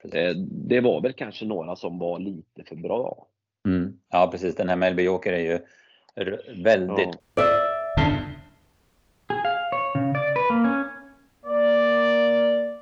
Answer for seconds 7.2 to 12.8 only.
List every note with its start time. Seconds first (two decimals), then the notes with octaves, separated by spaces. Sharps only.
7.37 D5 E5
7.97 G1 E2 C#3 A5 G7
9.30 G#4
9.45 F5
9.72 C#5
9.95 C#3
10.15 D5
10.36 B4
10.50 A#3
10.64 C#4
11.46 A#3 D5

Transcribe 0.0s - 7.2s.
det var väl kanske några som var lite för bra. Mm. Ja precis, den här Melby Joker är ju väldigt ja.